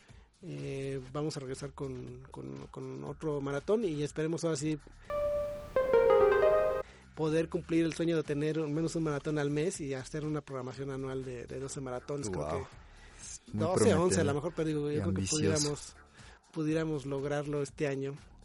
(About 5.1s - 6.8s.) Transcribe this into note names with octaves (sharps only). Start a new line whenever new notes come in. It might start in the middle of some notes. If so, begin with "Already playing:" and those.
Already playing: D5
C5
A#4
G#4
G4
C5
D#5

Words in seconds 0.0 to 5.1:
Eh, vamos a regresar con, con, con, otro maratón y esperemos ahora sí